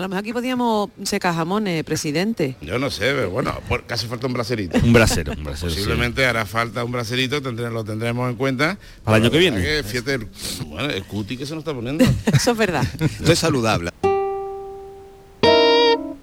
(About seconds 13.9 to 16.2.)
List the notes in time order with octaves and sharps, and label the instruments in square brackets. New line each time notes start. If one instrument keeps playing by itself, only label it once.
[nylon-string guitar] G4
[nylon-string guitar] C#4 D#4 E4 [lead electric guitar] A#4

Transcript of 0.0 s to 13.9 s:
lo mejor aquí podíamos secar jamones, presidente. Yo no sé, pero bueno, por- casi falta un bracerito. Un brasero, un brasero. sí. Posiblemente hará falta un bracerito, tendré- lo tendremos en cuenta. Para el año que viene. que, fíjate, el, bueno, el cuti que se nos está poniendo. Eso es verdad. Esto es saludable